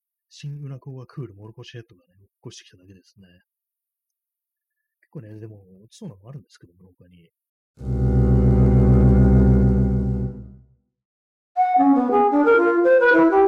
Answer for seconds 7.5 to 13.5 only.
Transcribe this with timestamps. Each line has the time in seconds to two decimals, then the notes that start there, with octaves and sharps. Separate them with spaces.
7.81 C2 B2
11.57 F#5
11.78 C#4
11.95 B3
12.11 G#4
12.31 D4
12.45 A#4
12.57 F4
12.84 C5
13.00 B4
13.13 E4
13.31 G4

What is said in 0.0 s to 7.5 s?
新うなこうはクールモルコシェットがね、起こしてきただけですね。結構ね、でも落ちそうなのもあるんですけども、他に。